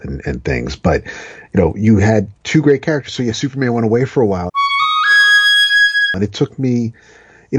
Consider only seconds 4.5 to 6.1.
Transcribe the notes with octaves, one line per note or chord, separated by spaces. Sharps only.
C#6
D#6
G#6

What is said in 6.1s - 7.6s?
and it took me, you